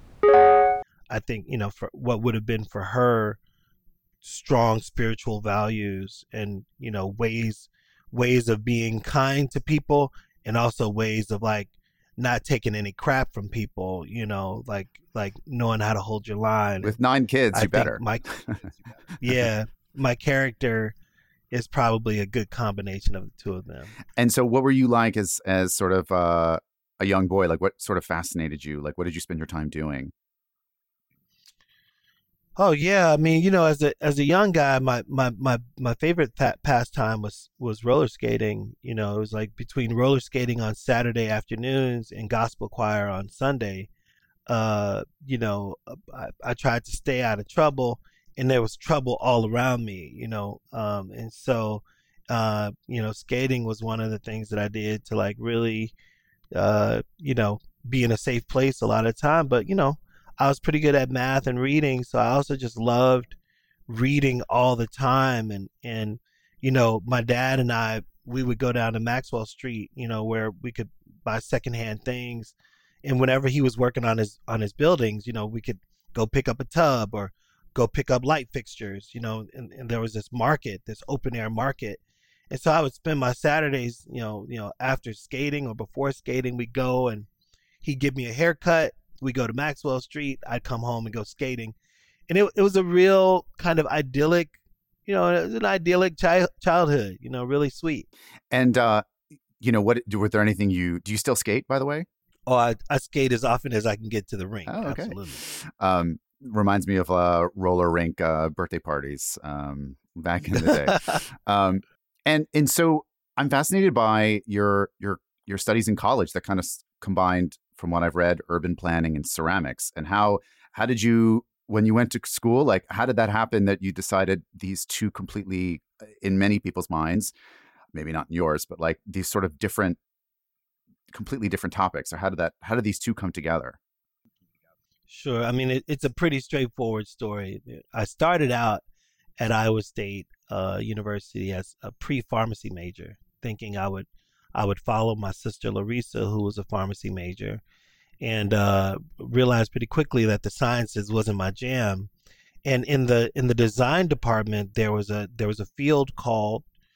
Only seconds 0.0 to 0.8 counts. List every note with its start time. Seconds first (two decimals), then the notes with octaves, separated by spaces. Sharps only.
0.23 G#4
0.28 C#5
0.34 F#5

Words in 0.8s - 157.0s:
I think, you know, for what would have been for her strong spiritual values and you know ways ways of being kind to people and also ways of like not taking any crap from people, you know, like like knowing how to hold your line. With nine kids, I you better. My, yeah, my character is probably a good combination of the two of them. And so, what were you like as as sort of uh, a young boy? Like, what sort of fascinated you? Like, what did you spend your time doing? Oh yeah, I mean, you know, as a as a young guy, my my my my favorite pastime was was roller skating. You know, it was like between roller skating on Saturday afternoons and gospel choir on Sunday. Uh, you know, I, I tried to stay out of trouble, and there was trouble all around me. You know, um, and so, uh, you know, skating was one of the things that I did to like really, uh, you know, be in a safe place a lot of time. But you know I was pretty good at math and reading, so I also just loved reading all the time. And and you know, my dad and I we would go down to Maxwell Street, you know, where we could buy secondhand things. And whenever he was working on his on his buildings, you know, we could go pick up a tub or go pick up light fixtures, you know, and, and there was this market, this open air market. And so I would spend my Saturdays, you know, you know, after skating or before skating, we go and he'd give me a haircut we go to Maxwell Street. I'd come home and go skating, and it it was a real kind of idyllic, you know, it was an idyllic chi- childhood. You know, really sweet. And uh, you know, what was there anything you do? You still skate, by the way? Oh, I, I skate as often as I can get to the rink. Oh, okay. Absolutely. Um, reminds me of uh, roller rink uh, birthday parties um, back in the day. um, and and so I'm fascinated by your your your studies in college that kind of combined from what I've read, urban planning and ceramics. And how how did you when you went to school, like how did that happen that you decided these two completely uh, in many people's minds, maybe not in yours, but like these sort of different completely different topics or how did that how did these two come together? Sure. I mean, it, it's a pretty straightforward story. I started out at Iowa State uh, University as a pre-pharmacy major, thinking I would I would follow my sister Larissa, who was a pharmacy major, and uh, realized pretty quickly that the sciences wasn't my jam. And in the in the design department, there was a there was a field called